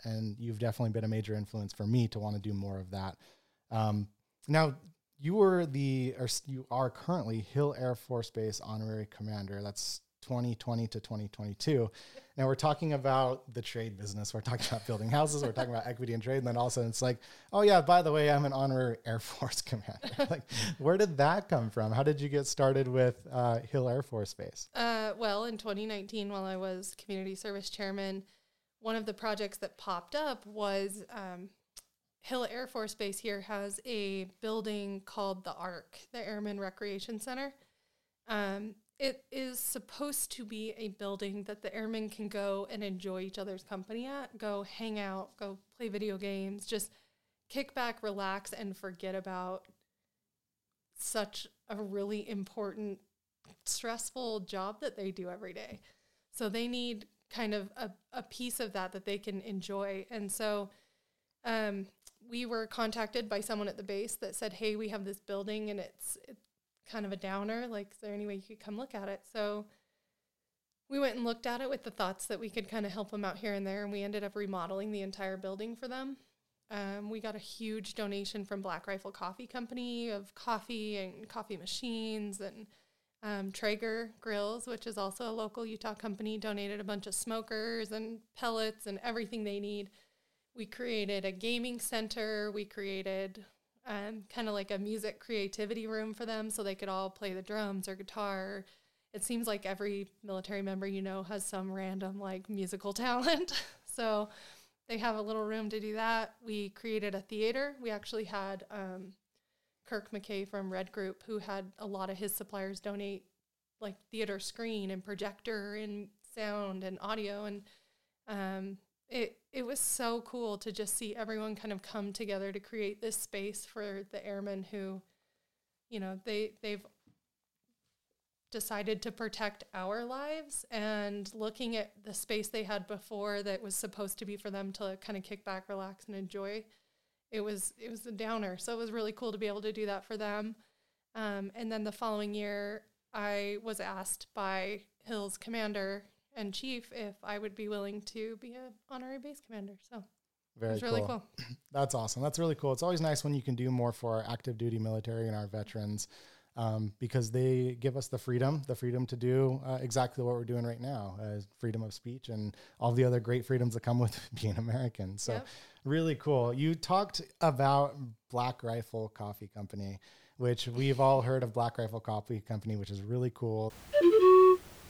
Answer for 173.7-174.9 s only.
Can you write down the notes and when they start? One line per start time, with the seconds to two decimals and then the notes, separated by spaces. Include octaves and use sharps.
173.93 D5
174.02 F4
174.11 A4
174.20 F#4